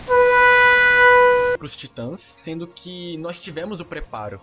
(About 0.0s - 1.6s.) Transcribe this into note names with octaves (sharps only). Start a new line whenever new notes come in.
B4